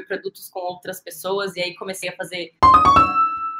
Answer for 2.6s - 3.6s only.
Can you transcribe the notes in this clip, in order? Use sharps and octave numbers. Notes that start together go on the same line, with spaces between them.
C6
D#6
C#6
E6